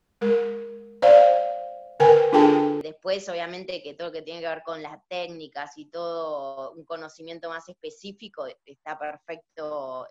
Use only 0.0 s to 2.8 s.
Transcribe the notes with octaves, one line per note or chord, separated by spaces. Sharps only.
G#3 A#4
C5 D5 F5
D3 A#4 B4 G5 G#5
D4 F4 G#4 A4 G5 A5